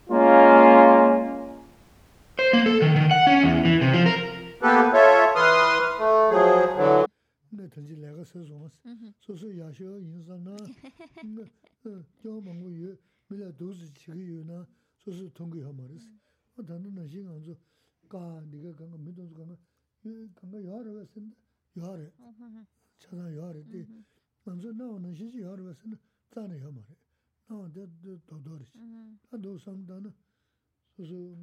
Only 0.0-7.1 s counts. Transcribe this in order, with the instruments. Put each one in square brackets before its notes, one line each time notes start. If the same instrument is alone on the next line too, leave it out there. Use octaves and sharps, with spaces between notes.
[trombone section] G#3 A#3 C#4 F4
[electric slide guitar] C5
A#3
A4
D#3
D#3
F#5
C#4
E2
E3
C3
F3
A#4
[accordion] A#3 B3 G4 A4 B4
F4 A4 C#5 E5
E3 B4 C6 D#6 F6
A3
F3 F#3 G#4
D3 E3 F#3